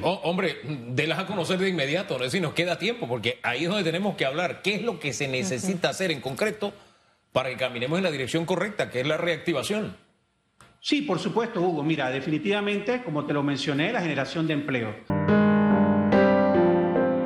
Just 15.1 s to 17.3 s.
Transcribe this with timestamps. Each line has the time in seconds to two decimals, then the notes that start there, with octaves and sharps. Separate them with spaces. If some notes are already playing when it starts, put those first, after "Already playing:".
Already playing: G2 D#3
15.28 G#3
15.70 G2
16.12 G3 C4 G4
16.54 F3
16.96 C4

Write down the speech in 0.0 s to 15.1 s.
Oh, hombre, délas a conocer de inmediato, no es decir, nos queda tiempo, porque ahí es donde tenemos que hablar qué es lo que se necesita hacer en concreto para que caminemos en la dirección correcta, que es la reactivación. Sí, por supuesto, Hugo. Mira, definitivamente, como te lo mencioné, la generación de empleo.